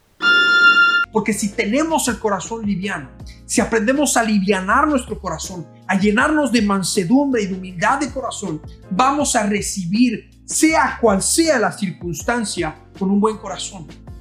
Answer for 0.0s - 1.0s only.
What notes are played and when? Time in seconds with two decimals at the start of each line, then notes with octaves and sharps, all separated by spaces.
0.23 F6 A6